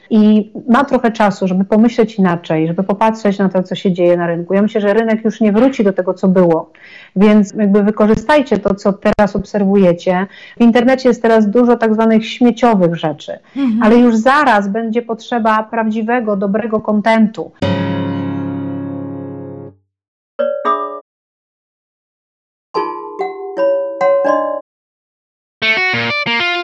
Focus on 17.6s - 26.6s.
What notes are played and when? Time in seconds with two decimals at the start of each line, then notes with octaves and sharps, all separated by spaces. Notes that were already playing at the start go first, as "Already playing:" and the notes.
17.62 G#2 C#3 F3 F#3 C#4
20.39 B4 C#5 D5
20.65 D4 G#4 E5 B5 D6 D#6
22.74 D#4 F4 G#4 A#4 A5 C6
23.19 G4 F#5
23.57 E4 C#5 B5
24.01 C#5 F#5 A#5 C6
24.25 D4 D#4 D5 D#5 C6
25.62 A3
25.77 F#4
25.94 A#2
26.10 D5
26.27 A#3
26.40 F4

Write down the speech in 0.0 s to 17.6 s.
i ma trochę czasu, żeby pomyśleć inaczej, żeby popatrzeć na to, co się dzieje na rynku. Ja myślę, że rynek już nie wróci do tego, co było, więc jakby wykorzystajcie to, co teraz obserwujecie. W internecie jest teraz dużo tak zwanych śmieciowych rzeczy, mhm. ale już zaraz będzie potrzeba prawdziwego, dobrego kontentu,